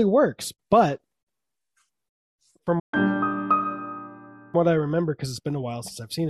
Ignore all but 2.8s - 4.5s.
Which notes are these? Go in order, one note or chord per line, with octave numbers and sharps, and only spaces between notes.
A#2 G3 D4 G6
D#6
D#6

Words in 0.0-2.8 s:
works. But from